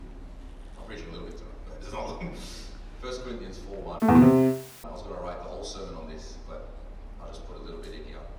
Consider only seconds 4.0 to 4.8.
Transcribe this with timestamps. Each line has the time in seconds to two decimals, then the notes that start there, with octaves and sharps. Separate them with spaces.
4.02 A3
4.08 E2
4.15 B2
4.22 C3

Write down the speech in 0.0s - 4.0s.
I'm preaching a little bit tonight. It's not 1 Corinthians 4 1.